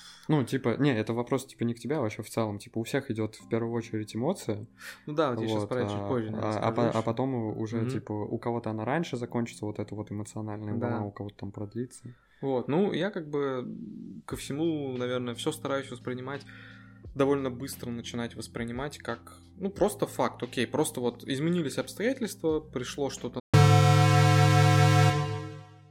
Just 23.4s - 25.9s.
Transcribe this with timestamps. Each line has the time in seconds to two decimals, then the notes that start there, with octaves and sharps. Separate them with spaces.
23.54 G#2 D3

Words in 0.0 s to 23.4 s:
Ну, типа, не, это вопрос, типа, не к тебе, а вообще в целом. Типа, у всех идет в первую очередь эмоция. ну да, вот я сейчас вот, про это чуть а, позже, а, наверное, а скажу. а потом уже, Мгм. типа, у кого-то она раньше закончится, вот это вот эмоциональная Да. волна, у кого-то там продлится. Вот, ну, я как бы ко всему, наверное, все стараюсь воспринимать довольно быстро начинать воспринимать как, ну, просто факт, окей, просто вот изменились обстоятельства, пришло что-то